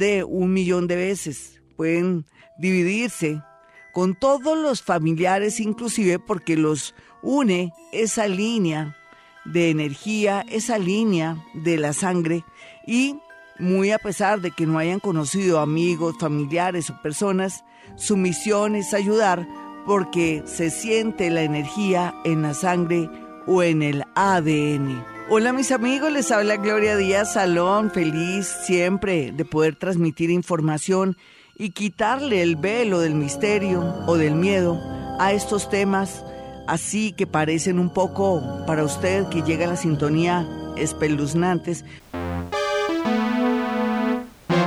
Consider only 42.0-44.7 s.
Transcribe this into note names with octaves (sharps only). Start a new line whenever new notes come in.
F2
G#4 D5 D6 G6
E4
A3 B3
E3 F3 C4 F4 C5 C#5